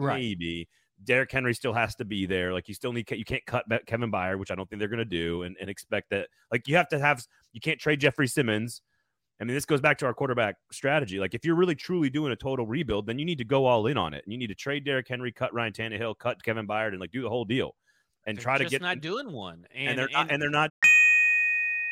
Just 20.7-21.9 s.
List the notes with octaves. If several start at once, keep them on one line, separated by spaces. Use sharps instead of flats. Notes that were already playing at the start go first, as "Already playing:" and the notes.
A#6 D#7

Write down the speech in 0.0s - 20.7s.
Right. Maybe, Derrick Henry still has to be there. Like you still need you can't cut Kevin Byard, which I don't think they're going to do, and, and expect that. Like you have to have you can't trade Jeffrey Simmons. I mean, this goes back to our quarterback strategy. Like if you're really truly doing a total rebuild, then you need to go all in on it. And you need to trade Derrick Henry, cut Ryan Tannehill, cut Kevin Byard, and like do the whole deal. And they're try to get not doing one, and, and they're not, and they're not